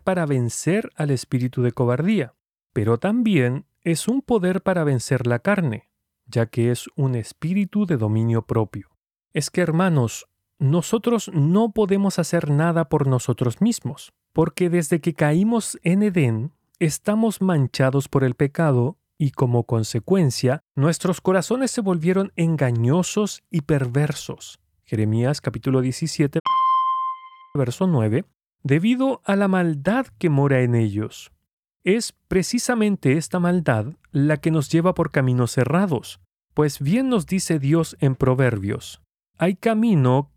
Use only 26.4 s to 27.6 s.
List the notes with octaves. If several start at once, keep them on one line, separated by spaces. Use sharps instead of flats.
C6